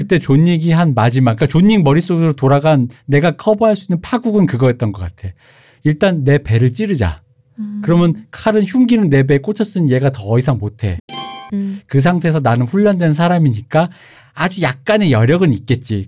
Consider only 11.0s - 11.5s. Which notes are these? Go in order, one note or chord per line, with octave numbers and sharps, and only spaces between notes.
G5 C6 C#6